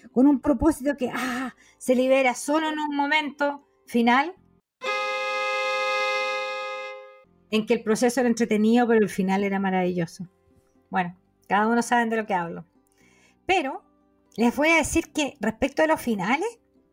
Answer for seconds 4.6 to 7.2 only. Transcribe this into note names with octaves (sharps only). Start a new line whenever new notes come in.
G#4 C5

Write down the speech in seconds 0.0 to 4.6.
con un propósito que ah, se libera solo en un momento final